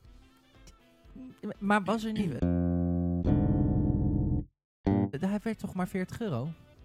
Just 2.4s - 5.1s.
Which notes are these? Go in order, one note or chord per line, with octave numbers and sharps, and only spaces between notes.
F2
E1 C2 G#2 D3
G2 A#2